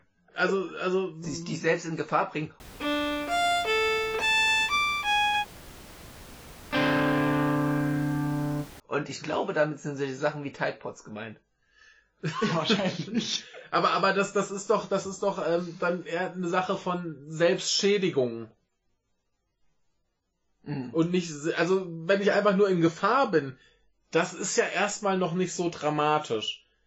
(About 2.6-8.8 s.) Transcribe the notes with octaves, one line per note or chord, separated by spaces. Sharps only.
D4
F5
A4
A5
D6
G#5
D3 C4 D4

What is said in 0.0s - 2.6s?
Also, also. Die dich selbst in Gefahr bringen.